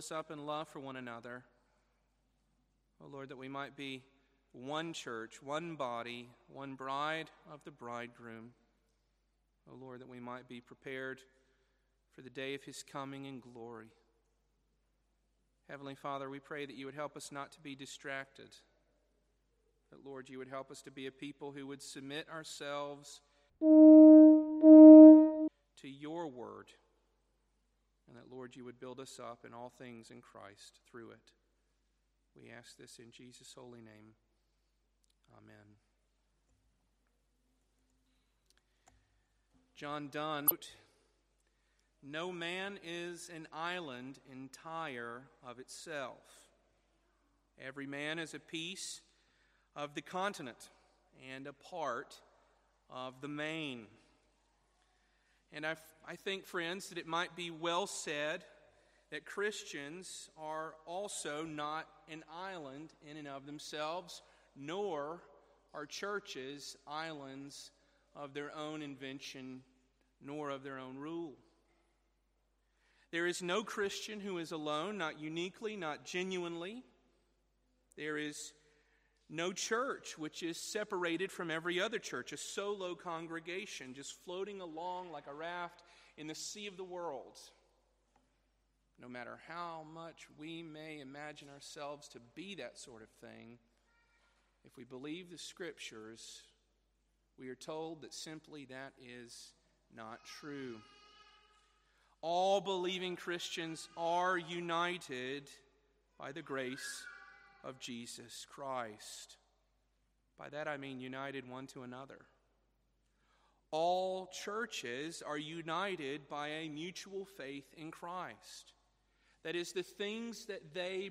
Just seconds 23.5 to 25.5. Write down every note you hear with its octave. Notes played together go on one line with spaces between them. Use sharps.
D#4
D#4